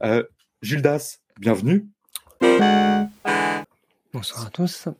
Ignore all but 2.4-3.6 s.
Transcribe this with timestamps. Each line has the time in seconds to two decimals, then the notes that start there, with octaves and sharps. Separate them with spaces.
2.41 F3 G3 C4 F4 A#4 C5
2.59 D2 G#3 F#5
3.25 D3 E3 G#3 F#5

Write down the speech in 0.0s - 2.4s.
Gildas, bienvenue.